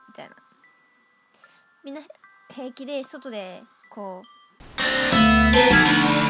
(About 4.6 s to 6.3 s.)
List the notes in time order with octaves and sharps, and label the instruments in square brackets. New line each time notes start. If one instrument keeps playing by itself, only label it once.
[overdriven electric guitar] C4 D4
[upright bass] D2 [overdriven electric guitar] B3 [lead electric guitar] E5 [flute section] F5
[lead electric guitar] C4 A#4 [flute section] B4 A5
[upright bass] F3 D#4 [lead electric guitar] F#4 A4 [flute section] F6 G#6
[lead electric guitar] D2 [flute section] D4 B5